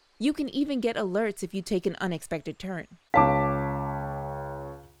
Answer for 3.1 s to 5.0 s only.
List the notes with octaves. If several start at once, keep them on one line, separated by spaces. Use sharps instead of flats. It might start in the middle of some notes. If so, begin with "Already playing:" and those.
C#2 C#5 F5 A5 D6 B6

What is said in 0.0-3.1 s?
You can even get alerts if you take an unexpected turn.